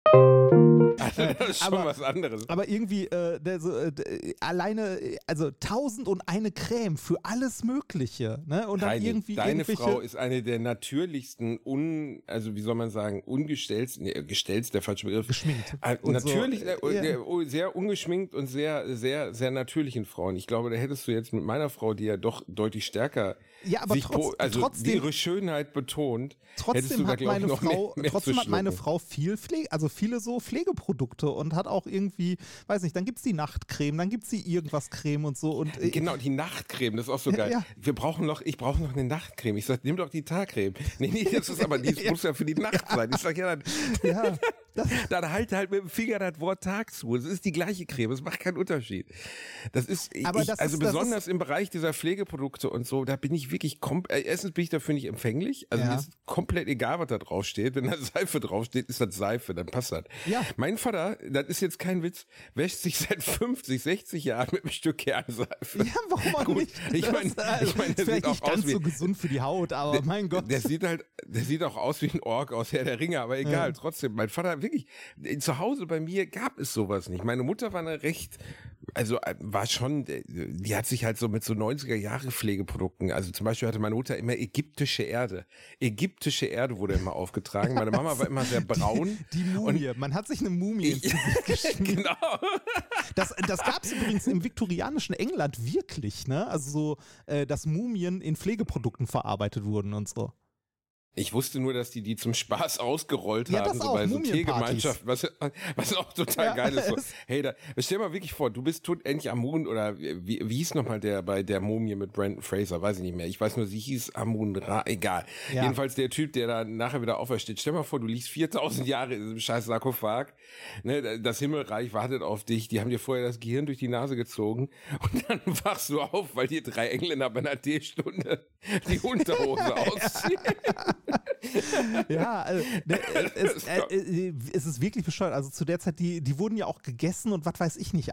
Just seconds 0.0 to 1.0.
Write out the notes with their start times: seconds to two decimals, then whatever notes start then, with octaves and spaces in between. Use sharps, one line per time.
0.06 D#5
0.13 C3 G4 C5
0.52 D#3 A#3 F4 A#4
0.80 A#4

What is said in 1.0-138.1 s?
nein. Das ist schon aber, was anderes. Aber irgendwie äh, der, so, äh, alleine, also tausend und eine Creme für alles Mögliche. Ne? Und dann Reini, irgendwie deine Frau ist eine der natürlichsten, un, also wie soll man sagen, ungestellst, nee, gestellt der falsche Begriff. Geschminkt. Äh, natürlich, so, ja. sehr ungeschminkt und sehr, sehr, sehr natürlichen Frauen. Ich glaube, da hättest du jetzt mit meiner Frau, die ja doch deutlich stärker ja, aber sich trotz, also trotzdem, ihre Schönheit betont. Trotzdem da, meine ich, Frau, mehr, mehr trotzdem hat meine Frau viel Pflege, also viele so Pflegeprodukte und hat auch irgendwie, weiß nicht, dann gibt's die Nachtcreme, dann gibt's die irgendwas Creme und so und äh, genau die Nachtcreme, das ist auch so geil. Ja. Wir brauchen noch, ich brauche noch eine Nachtcreme. Ich sag, nimm doch die Tagcreme. Nee, nee, das ist aber die muss ja für die Nacht sein. Ich sag ja, dann, ja. dann halt halt mit dem Finger das Wort Tag zu. Es ist die gleiche Creme, es macht keinen Unterschied. Das ist, ich, das also ist, besonders im Bereich dieser Pflegeprodukte und so, da bin ich wirklich, äh, erstens bin ich dafür nicht empfänglich. Also ist komplett egal, was da draufsteht. Wenn da Seife draufsteht, ist das Seife, dann passt das. Ja. Mein Vater, das ist jetzt kein Witz, wäscht sich seit 50, 60 Jahren mit einem Stück Kernseife. Ja, warum auch Gut, nicht? Ich meine, ich mein, das der sieht auch ganz wie, so gesund für die Haut, aber der, mein Gott. Der sieht halt, der sieht auch aus wie ein Ork aus Herr der Ringe, aber egal, ja. trotzdem. Mein Vater, wirklich, zu Hause bei mir gab es sowas nicht. Meine Mutter war eine recht, also äh, war schon, die hat sich halt so mit so 90er Jahre Pflegeprodukten, also zum Beispiel hatte meine Mutter immer ägyptische Erde. Ägyptische Erde wurde immer aufgetragen. Meine Mama war immer sehr braun. Die, die Mumie. Man hat sich eine Mumie ins Gesicht geschmiert. Genau. Das, das gab es übrigens im viktorianischen England wirklich, ne? Also so, äh, dass Mumien in Pflegeprodukten verarbeitet wurden und so. Ich wusste nur, dass die die zum Spaß ausgerollt ja, haben, so auch, bei so Teegemeinschaften, was, was auch total ja, geil ist. So, hey, da, stell mal wirklich vor, du bist tot endlich Amun oder wie, wie hieß nochmal der bei der Mumie mit Brandon Fraser, weiß ich nicht mehr. Ich weiß nur, sie hieß Amun Ra, egal. Ja. Jedenfalls der Typ, der da nachher wieder aufersteht. Stell mal vor, du liegst 4000 Jahre in diesem scheiß Sarkophag, ne, das Himmelreich wartet auf dich, die haben dir vorher das Gehirn durch die Nase gezogen und dann wachst du auf, weil dir drei Engländer bei einer Teestunde die Unterhose ausziehen. ja, also, ne, es, äh, äh, es, ist wirklich bescheuert. Also zu der Zeit, die, die wurden ja auch gegessen und was weiß ich nicht